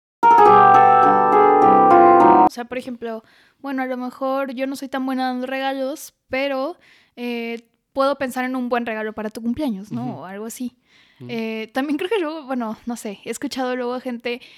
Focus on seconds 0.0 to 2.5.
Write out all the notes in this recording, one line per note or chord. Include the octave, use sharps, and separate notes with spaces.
A#4
A4
G#4
B2 G3 G4
A4
D3 G3 A4
G#4
C3 E3 G3 G4
F4
A2 F#3 A3 D#4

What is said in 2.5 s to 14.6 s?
O sea, por ejemplo, bueno, a lo mejor yo no soy tan buena dando regalos, pero eh, puedo pensar en un buen regalo para tu cumpleaños, ¿no? O algo así. Eh, también creo que luego, bueno, no sé, he escuchado luego a gente